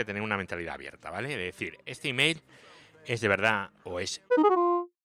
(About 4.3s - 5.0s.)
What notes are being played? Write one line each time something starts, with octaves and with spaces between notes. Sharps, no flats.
B4
D#4
G#4
F#4
F4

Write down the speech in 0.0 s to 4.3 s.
tener una mentalidad abierta, ¿vale? De decir, este email es de verdad o es